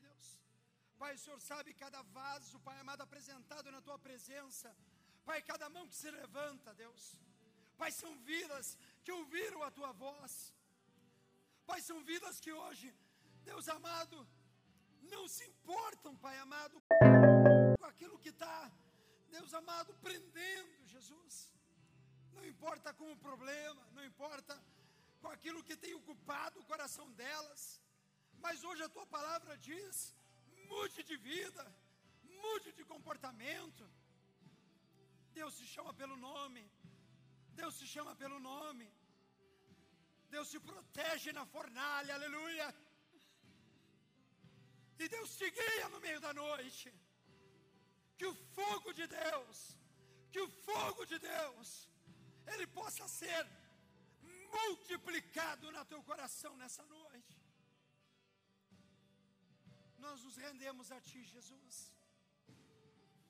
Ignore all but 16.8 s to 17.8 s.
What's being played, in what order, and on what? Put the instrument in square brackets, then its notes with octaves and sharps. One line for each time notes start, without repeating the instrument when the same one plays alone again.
[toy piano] E5
[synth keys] B2 G#3 C4 [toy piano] D#5
[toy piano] D#5
D5
D5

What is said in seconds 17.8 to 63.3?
com aquilo que está, Deus amado, prendendo, Jesus. Não importa com o problema, não importa com aquilo que tem ocupado o coração delas, mas hoje a tua palavra diz: mude de vida, mude de comportamento. Deus se chama pelo nome, Deus se chama pelo nome. Deus te protege na fornalha, aleluia. E Deus te guia no meio da noite. Que o fogo de Deus, que o fogo de Deus, ele possa ser multiplicado no teu coração nessa noite. Nós nos rendemos a Ti, Jesus.